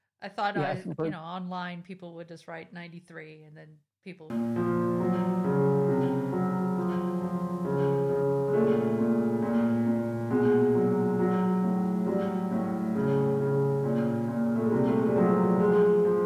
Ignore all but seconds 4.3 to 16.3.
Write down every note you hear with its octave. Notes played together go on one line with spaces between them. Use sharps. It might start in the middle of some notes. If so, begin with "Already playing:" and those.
Already playing: A#2
F3
F#3
C#3
C3
F#3
F3
F3
C#3
C#3
G#3
A#2 A3
A#2
A#2
A#2
B2 G#3
F#3
F#3
A2
F#3 G3
A2
C#3
C#3
A#2
A#2
A3
G#3
C3 G3
A3
G#3
G3
F3 F#3
G3
F3 G#3
F3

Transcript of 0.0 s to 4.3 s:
I thought yeah, I, you know, online people would just write 93 and then people